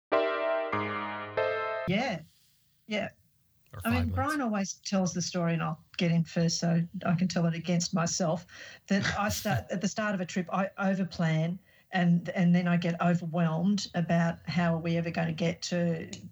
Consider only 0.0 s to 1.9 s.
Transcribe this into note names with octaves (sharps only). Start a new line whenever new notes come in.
D#4 G4 A#4 D5 E5 C6
G#2 G#4 D6 C7
A4 C5 D#5 E5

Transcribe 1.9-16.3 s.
Yeah, yeah. I mean, months. Brian always tells the story, and I'll get in first so I can tell it against myself. That I start at the start of a trip, I overplan and and then I get overwhelmed about how are we ever going to get to,